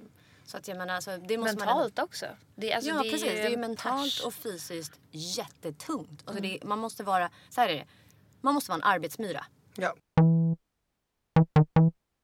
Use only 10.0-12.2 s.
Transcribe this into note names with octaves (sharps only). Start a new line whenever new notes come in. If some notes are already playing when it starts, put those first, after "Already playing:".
E3
E3
D#3
E3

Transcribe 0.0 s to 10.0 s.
så att jag menar, alltså, det måste man Mentalt också. Det, är- alltså, ja det precis, ju det är mentalt och fysiskt jättetungt. Alltså, det, man måste vara, så här är det. Man måste vara en arbetsmyra Ja.